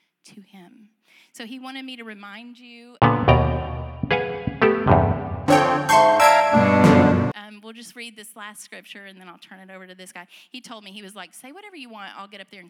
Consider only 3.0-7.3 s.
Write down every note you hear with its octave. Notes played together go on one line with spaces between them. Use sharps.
A#2 D3 B3
D#2 B2 D5 G5 A#5
G#4 B4 F5 F#5 G#5
A3 B3 G4 A4
E2 G2 C3
D3 F3 C4 C#5 G5
G#2 E5 A5 C6 C#6 G6
D5 E5 F5 A5 A#5 E6 G#6 D7
G2 B2 D4
F#2 D3 F3